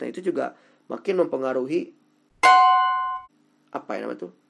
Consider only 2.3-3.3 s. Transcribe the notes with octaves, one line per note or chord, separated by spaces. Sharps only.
F#5 C6